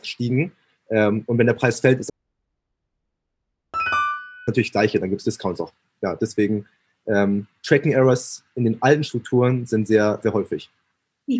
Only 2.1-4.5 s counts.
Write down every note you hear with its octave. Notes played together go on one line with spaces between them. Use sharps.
E6
D#7
F#6
D6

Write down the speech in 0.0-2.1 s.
gestiegen. Ähm, und wenn der Preis fällt, ist